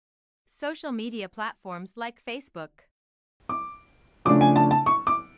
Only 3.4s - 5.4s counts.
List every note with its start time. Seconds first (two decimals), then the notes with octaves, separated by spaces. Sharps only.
3.49 D6
4.25 C#3 F3 A3 D4 D6
4.41 G#5
4.56 A5
4.71 A5
4.86 C#6
5.07 D6